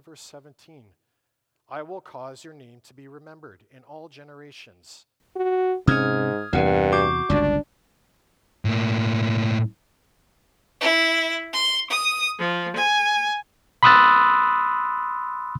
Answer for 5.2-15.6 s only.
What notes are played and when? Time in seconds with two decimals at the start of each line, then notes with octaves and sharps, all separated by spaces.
5.36 F#4
5.87 G#2 C3 C#4 D#6 F6 G#6
6.53 E2 G2 C3 E3 A#4 F#5
6.92 F#4 D6 G6
7.30 G1 C#2 G2 D4
8.65 A2 A#3
10.80 E4
11.52 C6
11.90 D#6
12.39 F3
12.75 G#5
13.83 B5 C6 D#6 E6 F#6 A6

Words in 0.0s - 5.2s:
verse 17, I will cause your name to be remembered in all generations.